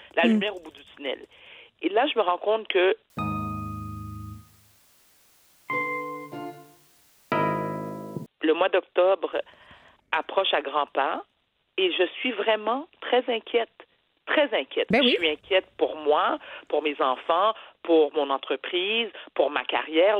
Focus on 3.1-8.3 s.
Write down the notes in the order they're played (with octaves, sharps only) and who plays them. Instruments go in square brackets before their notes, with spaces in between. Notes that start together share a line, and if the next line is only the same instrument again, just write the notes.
[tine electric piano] D#2 G#2 D#6
[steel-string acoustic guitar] D3 B4 [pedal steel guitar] C6
[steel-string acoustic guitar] D3 F4
[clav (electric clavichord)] G#1 E4 A#4 D#5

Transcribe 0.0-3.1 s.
la lumière au bout du tunnel. Et là, je me rends compte que